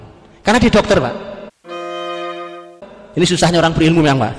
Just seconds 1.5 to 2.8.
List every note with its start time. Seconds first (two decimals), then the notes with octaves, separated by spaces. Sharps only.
1.65 F3 D#5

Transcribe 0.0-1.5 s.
Karena di dokter Pak.